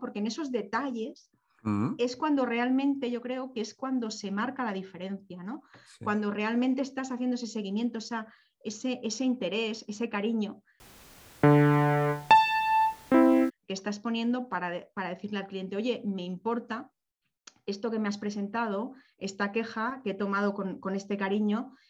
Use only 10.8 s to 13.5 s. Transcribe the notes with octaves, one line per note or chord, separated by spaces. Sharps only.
D3
A5
C4 E4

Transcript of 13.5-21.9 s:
que estás poniendo para, para decirle al cliente, oye, me importa esto que me has presentado, esta queja que he tomado con, este cariño,